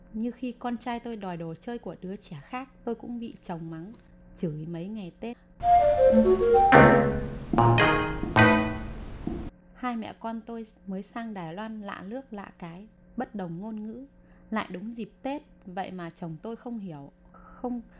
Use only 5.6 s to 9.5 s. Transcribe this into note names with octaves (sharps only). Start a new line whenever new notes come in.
F5
D5
C5
A3
F#4
A#4
G5
C#2 C3 A3 B3 C4
A#2
D#3 G#4 D#5
A2 D#4 B4